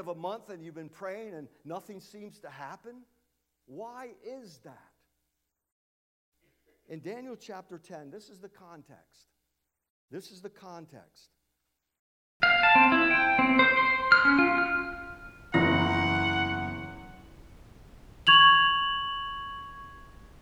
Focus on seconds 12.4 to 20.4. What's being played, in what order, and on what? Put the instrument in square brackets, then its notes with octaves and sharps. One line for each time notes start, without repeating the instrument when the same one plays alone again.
[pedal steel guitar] F5
A5
C4
E4
G5
C4
C5
C6
F6
C#4
F4
F6
[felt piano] F#1 E2 A#6 [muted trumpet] F#5
[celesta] C#6 G#6 F7 F#7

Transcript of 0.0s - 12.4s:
of a month and you've been praying and nothing seems to happen? Why is that? In Daniel chapter 10, this is the context. This is the context.